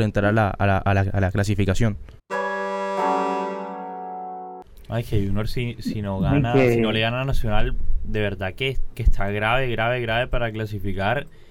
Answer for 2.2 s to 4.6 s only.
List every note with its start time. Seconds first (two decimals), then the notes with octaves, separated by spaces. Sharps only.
2.31 G3 B4 C#5 G#5
2.97 F#3 A3 C#4